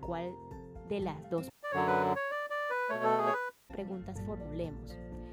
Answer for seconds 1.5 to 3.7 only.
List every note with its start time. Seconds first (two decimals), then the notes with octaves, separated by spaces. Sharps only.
1.63 D5
1.72 F#2 D3 F#3 C#5
1.87 B4
2.16 C#5
2.31 D5
2.50 D5
2.70 B4
2.90 B2 A3 C#5
3.04 A4
3.18 G#4
3.26 C#5
3.33 B4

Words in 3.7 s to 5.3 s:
preguntas formulemos.